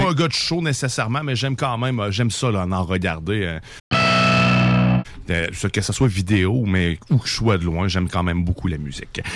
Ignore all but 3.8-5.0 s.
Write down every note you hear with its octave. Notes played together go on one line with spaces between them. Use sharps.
B1 E5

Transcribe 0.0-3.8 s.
pas un gars de show nécessairement, mais j'aime quand même, euh, j'aime ça, là, en, regarder,